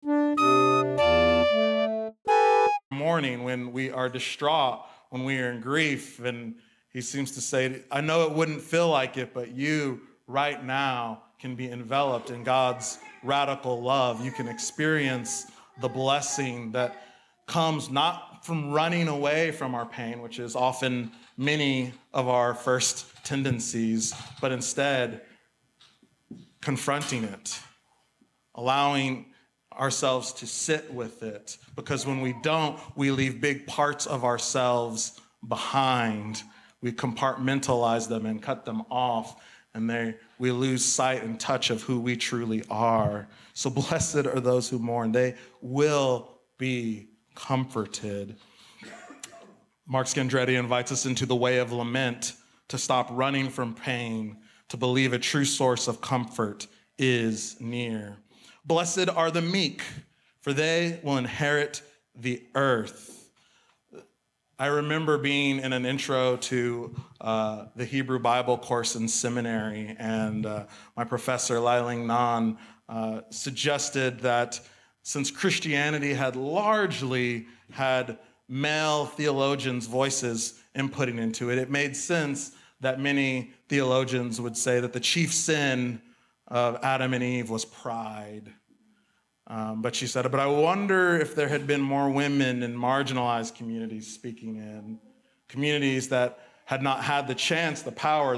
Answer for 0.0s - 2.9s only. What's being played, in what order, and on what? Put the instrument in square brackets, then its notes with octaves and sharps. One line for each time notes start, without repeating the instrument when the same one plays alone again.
[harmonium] D4
[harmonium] C3 D4 [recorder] D#6
[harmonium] E2 F4 A5 [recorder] D5
[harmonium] A3
[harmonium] G4 A4 B4 [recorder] G#5